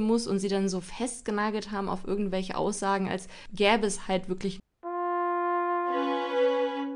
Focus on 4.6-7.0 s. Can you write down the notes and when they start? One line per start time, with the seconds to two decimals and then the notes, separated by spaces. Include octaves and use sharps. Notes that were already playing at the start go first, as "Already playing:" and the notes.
4.85 F4
5.89 C#4 B4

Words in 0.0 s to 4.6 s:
muss und sie dann so festgenagelt haben auf irgendwelche Aussagen, als gäbe es halt wirklich